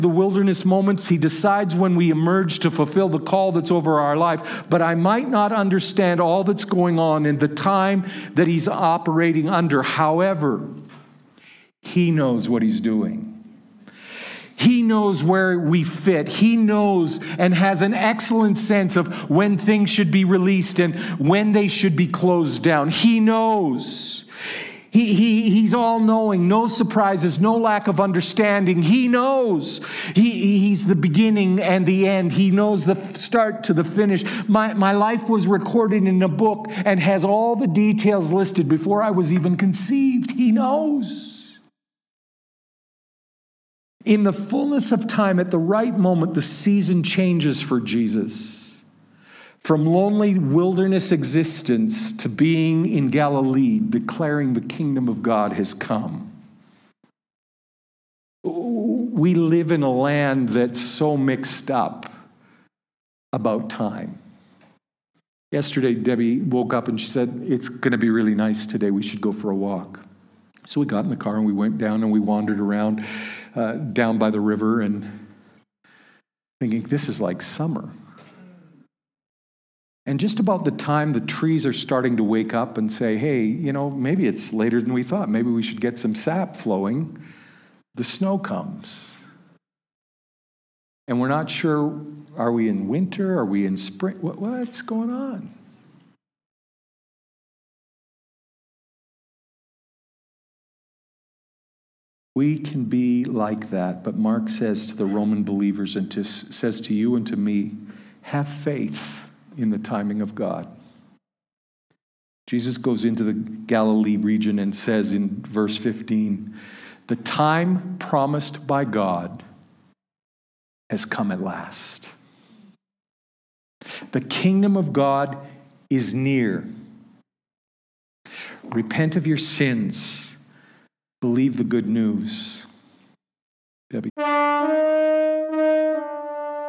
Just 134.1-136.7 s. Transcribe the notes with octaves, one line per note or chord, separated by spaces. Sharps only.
D4
D#4
D#4
D4